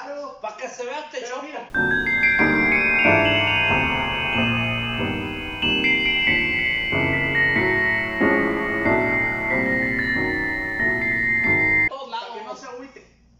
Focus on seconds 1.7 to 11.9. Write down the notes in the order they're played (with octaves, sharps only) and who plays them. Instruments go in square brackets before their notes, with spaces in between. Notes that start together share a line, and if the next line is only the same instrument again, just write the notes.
[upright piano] F2 D3 F#3 A#3 [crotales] G6
[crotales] G#6
C7
C7 D7
[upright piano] D2 D3 G3 A#3 D#4 [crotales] C7 D7
[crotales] C#7 D#7
F7
[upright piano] G#2 E3 A3 D4 F4 [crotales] D7 E7
[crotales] E7 F#7
F#7
D#7 F7
[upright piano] E1 D2 C3 [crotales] E7 F#7
[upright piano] A#1 A#2 F3 [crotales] E7 F#7
[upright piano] G2 D#3 G3 B3
[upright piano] F2 C3 D#3 G3 A#3 [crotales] E7 F#7
[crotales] C7 D7
C7 D7
[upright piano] D#2 D3 F3 [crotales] B6 C#7
[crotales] C7
[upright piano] F#1 F2 C#3 E3
[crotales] B6
A#6
[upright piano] A2 F#3 A3 [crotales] B6 C#7
[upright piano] A1 A2 F3 G#3 C#4
[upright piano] B1 A2 F#3 A3 D4 [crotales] C7
[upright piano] C2 A#2 G3 C4 [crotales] B6
[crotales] A#6
A6
A6
[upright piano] F#2 D#3 F#3
[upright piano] C2 A#2 F#3 A3 [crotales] A#6
[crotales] C7
B6
[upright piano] G#2 D#3 F#3 A3 [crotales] C7